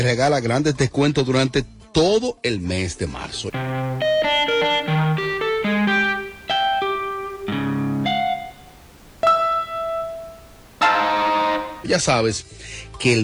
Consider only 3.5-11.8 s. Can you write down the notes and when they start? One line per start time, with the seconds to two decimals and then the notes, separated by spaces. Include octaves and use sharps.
3.54 C3
4.02 D#5
4.24 D4
4.48 A#4
4.61 D4
4.88 D#3
5.18 G4
5.41 A4
5.64 G#3
5.87 G4
6.50 E5 G5
6.82 G4
7.48 G#2 C#3
8.06 F5 F#5
9.23 E5 E6
10.82 D#4 C5 F5 A5 E6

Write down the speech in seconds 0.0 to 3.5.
regala grandes descuentos durante todo el mes de marzo.